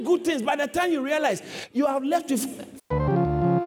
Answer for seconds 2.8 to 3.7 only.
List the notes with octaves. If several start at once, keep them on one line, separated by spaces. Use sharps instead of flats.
D2 B4
C5
C#3 F3 G4
F4
D2
C#3 F3